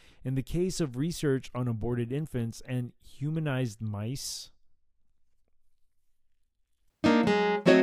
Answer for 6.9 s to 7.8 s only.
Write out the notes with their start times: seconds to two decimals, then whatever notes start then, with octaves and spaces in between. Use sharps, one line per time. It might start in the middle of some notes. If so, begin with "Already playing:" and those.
7.04 A#3 D4 D#4
7.23 F#3 G#3
7.66 F#3 A3 C4 F#4 C#5 D#5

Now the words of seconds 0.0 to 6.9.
In the case of research on aborted infants and humanized mice,